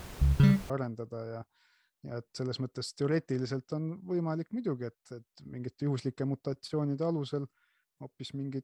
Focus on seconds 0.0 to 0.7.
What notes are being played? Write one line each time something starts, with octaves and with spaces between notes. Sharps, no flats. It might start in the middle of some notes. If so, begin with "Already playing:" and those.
C#2
C#3 G3